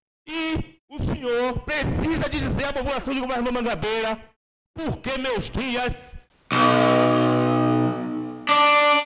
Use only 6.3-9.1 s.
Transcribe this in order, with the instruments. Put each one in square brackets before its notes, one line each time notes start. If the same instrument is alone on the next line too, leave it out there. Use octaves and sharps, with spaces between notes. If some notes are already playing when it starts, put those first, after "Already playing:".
[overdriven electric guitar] B1
D4